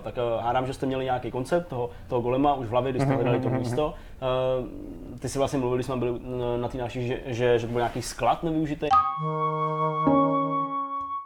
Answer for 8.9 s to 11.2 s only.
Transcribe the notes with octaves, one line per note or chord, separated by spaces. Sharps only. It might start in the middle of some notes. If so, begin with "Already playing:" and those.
G5 C#6 D#6
D#3
C#4